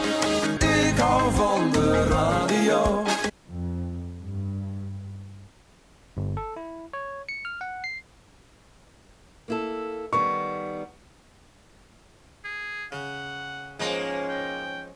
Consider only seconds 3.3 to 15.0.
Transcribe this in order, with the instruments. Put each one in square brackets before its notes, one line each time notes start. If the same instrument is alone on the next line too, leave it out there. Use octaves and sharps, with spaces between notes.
[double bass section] F2
G2
[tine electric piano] G1
A4
E4
C#5
C#7
F6
F#5
C7
[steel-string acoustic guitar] A#3 E4 A4
[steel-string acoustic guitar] D#3 G3 B3 [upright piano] C#6
[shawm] G#4
[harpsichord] C#3 [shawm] F#5
[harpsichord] G#2 F3 D#4 [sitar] G#3 A#3 [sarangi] C#4
[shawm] G5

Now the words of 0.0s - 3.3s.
Ik hou van de radio.